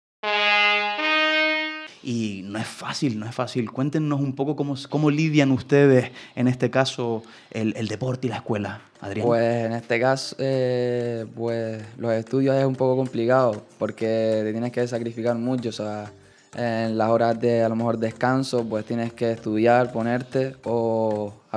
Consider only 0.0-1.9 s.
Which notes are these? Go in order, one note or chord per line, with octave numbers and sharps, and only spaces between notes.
G#3
D#4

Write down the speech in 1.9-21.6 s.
y no es fácil, no es fácil. Cuéntenos un poco cómo, cómo lidian ustedes, en este caso, el, el deporte y la escuela. Adrián. Pues en este caso, eh, pues los estudios es un poco complicado porque te tienes que sacrificar mucho, o sea, en las horas de a lo mejor descanso, pues tienes que estudiar, ponerte, o a